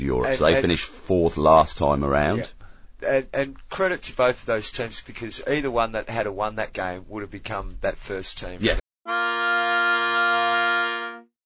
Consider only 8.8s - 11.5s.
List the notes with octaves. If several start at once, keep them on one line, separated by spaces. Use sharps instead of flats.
A#3 F4